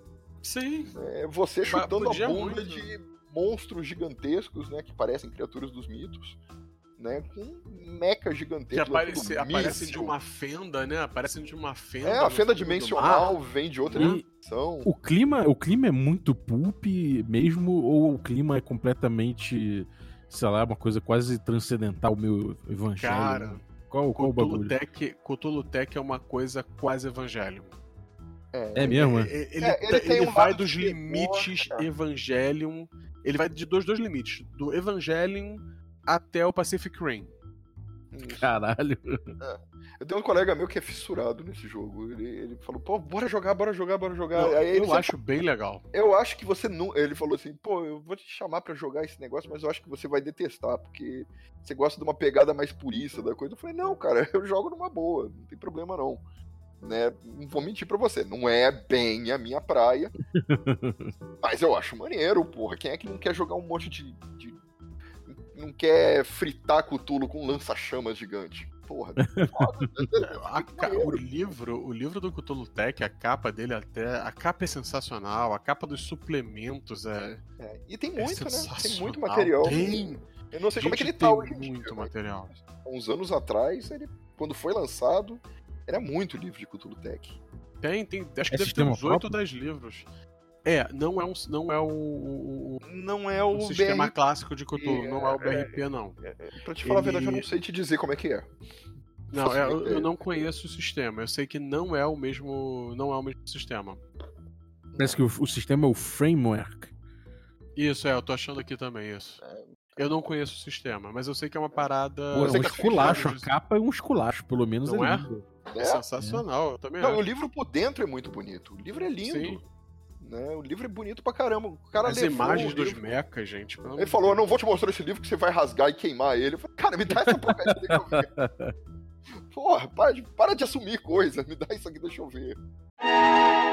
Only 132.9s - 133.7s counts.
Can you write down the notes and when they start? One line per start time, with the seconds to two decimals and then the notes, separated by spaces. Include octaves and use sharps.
133.03 B3 E4 G#4 A#5